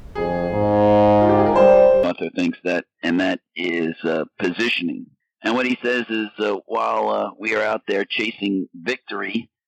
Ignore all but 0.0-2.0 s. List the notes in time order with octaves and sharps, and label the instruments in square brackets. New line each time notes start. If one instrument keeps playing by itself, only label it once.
[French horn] F2 [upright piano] G#4
[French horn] G#2
[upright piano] F4
G4
G#4
A#4
[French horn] G3 [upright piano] C5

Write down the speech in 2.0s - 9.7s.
author thinks that, and that is uh, positioning. And what he says is, uh, while we are out there chasing victory,